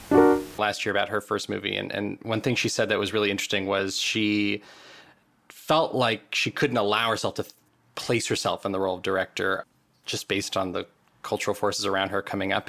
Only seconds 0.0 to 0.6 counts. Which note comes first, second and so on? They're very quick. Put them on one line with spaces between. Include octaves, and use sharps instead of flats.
D4 F#4 A#4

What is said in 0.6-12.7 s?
last year about her first movie, and and one thing she said that was really interesting was she felt like she couldn't allow herself to place herself in the role of director, just based on the cultural forces around her coming up